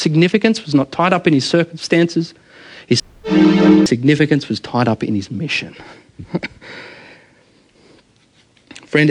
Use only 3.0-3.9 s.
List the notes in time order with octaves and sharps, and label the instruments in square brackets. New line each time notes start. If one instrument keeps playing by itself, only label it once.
[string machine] F3 G3 D#4 A4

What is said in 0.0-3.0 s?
significance was not tied up in his circumstances, his